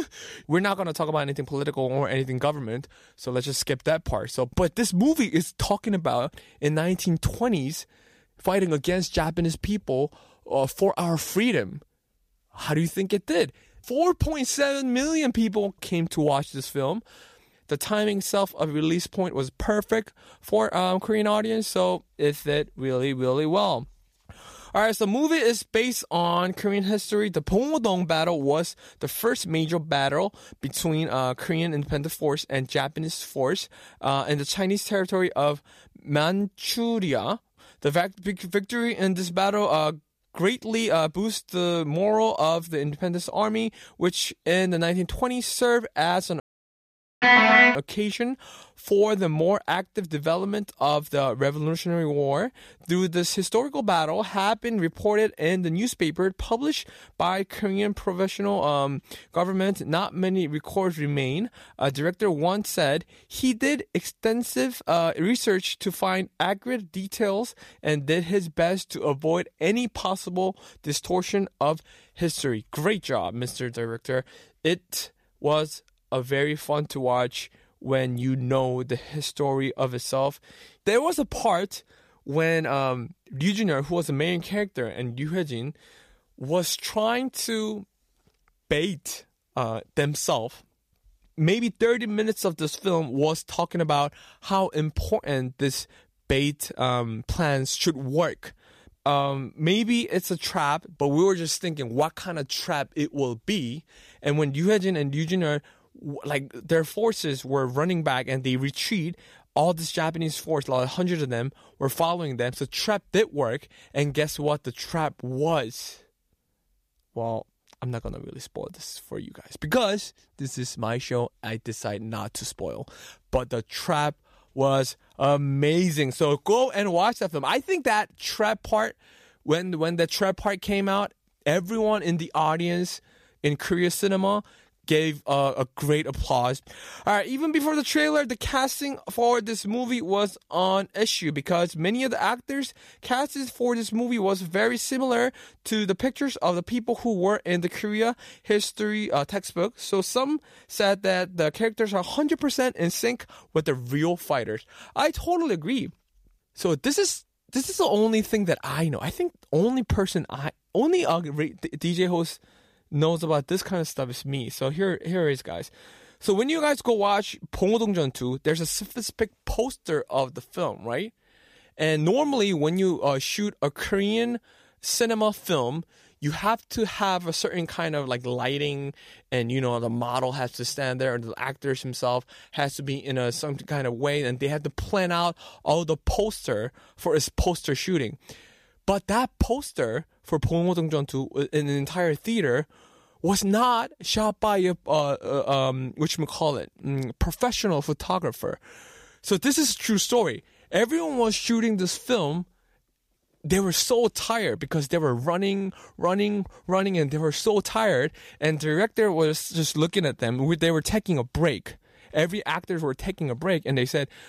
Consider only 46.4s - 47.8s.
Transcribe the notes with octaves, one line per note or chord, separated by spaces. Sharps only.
B3
A3
B3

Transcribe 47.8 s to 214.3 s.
occasion for the more active development of the Revolutionary War. Through this historical battle have been reported in the newspaper published by Korean provisional um, government. Not many records remain. A director once said he did extensive uh, research to find accurate details and did his best to avoid any possible distortion of history. Great job, Mr. Director. It was a very fun to watch when you know the history of itself. There was a part when um, Ryu Jun-yeol, who was the main character, and Yoo Hae-jin was trying to bait uh, themselves. Maybe 30 minutes of this film was talking about how important this bait um, plans should work. Um, maybe it's a trap, but we were just thinking what kind of trap it will be. And when Yoo Hae-jin and Ryu Jun-yeol like their forces were running back and they retreat. All this Japanese force, like hundreds of them, were following them. So trap did work. And guess what? The trap was. Well, I'm not gonna really spoil this for you guys because this is my show. I decide not to spoil. But the trap was amazing. So go and watch that film. I think that trap part, when when the trap part came out, everyone in the audience in Korea cinema gave uh, a great applause. All right, even before the trailer, the casting for this movie was on issue because many of the actors casted for this movie was very similar to the pictures of the people who were in the Korea history uh, textbook. So some said that the characters are 100% in sync with the real fighters. I totally agree. So this is this is the only thing that I know. I think only person I only uh, DJ host knows about this kind of stuff is me. So here, here is guys. So when you guys go watch 봉오동 2, there's a specific poster of the film, right? And normally when you uh, shoot a Korean cinema film, you have to have a certain kind of like lighting and you know the model has to stand there and the actors himself has to be in a some kind of way and they had to plan out all the poster for his poster shooting. But that poster for Pulmotung 2 uh, in an entire theater was not shot by a, uh, uh um, which we call it, um, mm, professional photographer. So this is a true story. Everyone was shooting this film. They were so tired because they were running, running, running, and they were so tired. And director was just looking at them. They were taking a break. Every actors were taking a break, and they said,